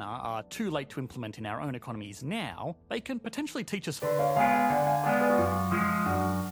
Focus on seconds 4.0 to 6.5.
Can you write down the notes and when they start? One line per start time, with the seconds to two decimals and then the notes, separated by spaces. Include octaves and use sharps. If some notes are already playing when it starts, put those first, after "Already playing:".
4.02 D3 B4 D5
4.19 C#5 F5
4.36 G#3 B3 F4 G#4 F5 G#5
4.53 F5 G#5
4.70 D3 D5 F#5
4.87 F5 G#5
5.04 G#3 B3 F4 G#4 D5 F#5
5.21 B4 D5
5.30 F#4
5.38 F#2 F4
5.71 F3 G#3 F4
6.06 F#2 D4 F#4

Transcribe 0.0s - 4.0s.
are too late to implement in our own economies now, they can potentially teach us